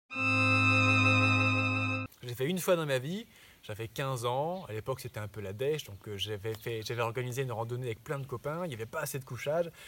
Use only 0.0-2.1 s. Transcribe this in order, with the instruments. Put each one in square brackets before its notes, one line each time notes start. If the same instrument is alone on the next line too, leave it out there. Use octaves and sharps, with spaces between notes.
[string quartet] G#2 C4 D#6 E6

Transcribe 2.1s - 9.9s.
J'ai fait une fois dans ma vie, j'avais 15 ans, à l'époque c'était un peu la dèche, donc euh, j'avais, organisé une randonnée avec plein de copains, il n'y avait pas assez de couchage,